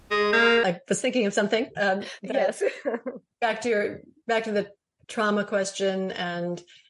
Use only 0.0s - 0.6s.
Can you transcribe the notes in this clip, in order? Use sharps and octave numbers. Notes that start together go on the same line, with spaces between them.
G#3
A#3